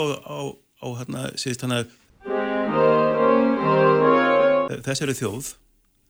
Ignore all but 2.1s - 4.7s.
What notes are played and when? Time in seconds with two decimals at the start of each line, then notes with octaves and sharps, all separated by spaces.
2.25 G#3 C4 G4
2.69 D#3 A#3 D#4 G4 C5
3.13 A#3 C#4 G4 C5
3.58 D#3 G3 C4 G4 C5
4.01 C4 F4 G#4 C#5